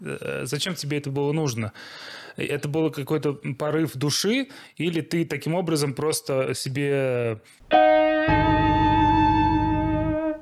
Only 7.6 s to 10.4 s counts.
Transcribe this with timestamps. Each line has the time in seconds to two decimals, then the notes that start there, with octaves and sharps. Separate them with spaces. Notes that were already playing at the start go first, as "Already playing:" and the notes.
7.73 D#4 D#5 F#5
8.28 D#1 G#1 D3 A5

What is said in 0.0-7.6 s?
Э, зачем тебе это было нужно? Это был какой-то порыв души или ты таким образом просто себе